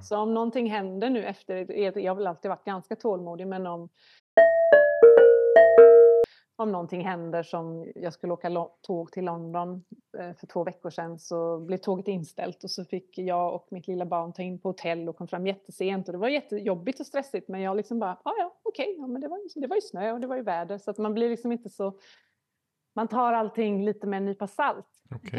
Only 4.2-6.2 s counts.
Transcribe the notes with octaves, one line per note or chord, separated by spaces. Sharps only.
E5
D5
A#4
C5
E5
A#4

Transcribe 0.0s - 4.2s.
så om någonting händer nu efter, jag har väl alltid varit ganska tålmodig, men om